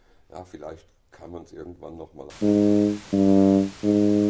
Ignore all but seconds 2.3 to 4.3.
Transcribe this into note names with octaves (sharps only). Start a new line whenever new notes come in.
G#2
G2
G#2